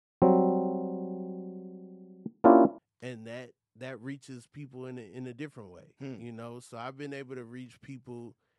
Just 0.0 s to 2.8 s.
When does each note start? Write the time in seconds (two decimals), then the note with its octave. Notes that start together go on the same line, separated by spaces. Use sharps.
0.22 F#3 G3 C4
2.44 A#3 C#4 D4 E4 F4 G4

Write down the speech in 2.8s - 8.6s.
and that that reaches people in a, in a different way. Hmm. You know, so I've been able to reach people